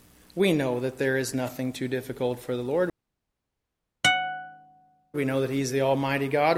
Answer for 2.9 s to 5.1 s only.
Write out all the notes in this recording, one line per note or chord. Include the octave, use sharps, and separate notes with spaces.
F#5